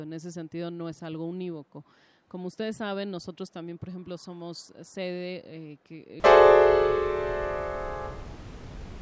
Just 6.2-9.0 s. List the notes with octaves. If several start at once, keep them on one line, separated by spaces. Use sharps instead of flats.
F#4 G#4 A4 C5 D5 E5